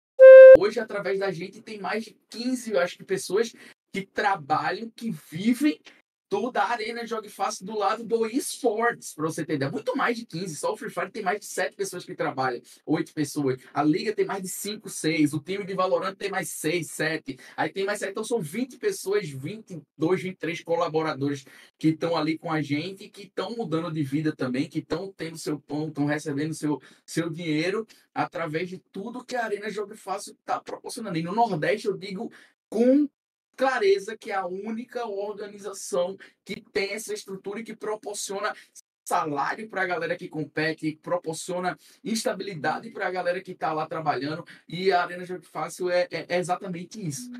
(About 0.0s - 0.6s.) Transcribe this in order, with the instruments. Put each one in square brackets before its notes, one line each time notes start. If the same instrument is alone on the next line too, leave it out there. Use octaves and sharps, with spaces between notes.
[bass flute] C5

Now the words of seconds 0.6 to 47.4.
Hoje, através da gente, tem mais de 15, eu acho que, pessoas que trabalham, que vivem toda a Arena Jogue Fácil do lado do esportes, para você entender. Muito mais de 15, só o Free Fire tem mais de 7 pessoas que trabalham, 8 pessoas. A Liga tem mais de 5, 6, o time de Valorant tem mais 6, 7. Aí tem mais 7, então são 20 pessoas, 22, 23 colaboradores que estão ali com a gente, que estão mudando de vida também, que estão tendo seu pão, estão recebendo seu, seu dinheiro através de tudo que a Arena Jogo Fácil está proporcionando. E no Nordeste, eu digo com clareza que é a única organização que tem essa estrutura e que proporciona salário para a galera que compete, proporciona instabilidade para a galera que está lá trabalhando. E a Arena Jogo Fácil é, é- é exatamente isso.